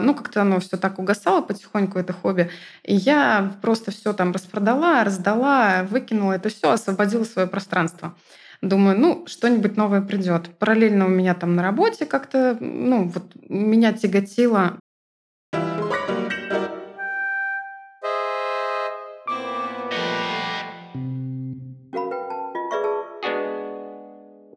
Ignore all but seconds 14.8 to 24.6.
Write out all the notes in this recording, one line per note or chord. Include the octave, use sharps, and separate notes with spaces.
E3 G3 E4 F4
G#3 C6
C#5 B5 D6 F#6 A#6 C#7
F#3 G3 A#3
G6 A#6 C#7 E7 F#7
G3 E4 F#4 A#4 D5
G5
G#4 C5 D#5 E5
A#2 B3 C4 E4 D6
F3 G3 A3 D#5 F#5
C3
C#4 F#4 A#4 F5 B5
B4 G5
A5
F4 D#5
G#4 B4 D5 E5 C#6
G#4 A5 E6
G#3 B3 D4 F#4 G#4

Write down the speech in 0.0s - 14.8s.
ну, как-то оно все так угасало потихоньку, это хобби, и я просто все там распродала, раздала, выкинула это все, освободила свое пространство. Думаю, ну, что-нибудь новое придет. Параллельно у меня там на работе как-то, ну, вот меня тяготило.